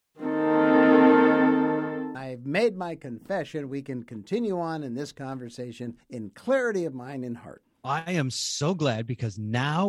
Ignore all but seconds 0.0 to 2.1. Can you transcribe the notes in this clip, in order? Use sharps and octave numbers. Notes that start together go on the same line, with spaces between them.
D#3 A#3 C4 A4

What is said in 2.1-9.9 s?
I've made my confession, we can continue on in this conversation in clarity of mind and heart. I am so glad because now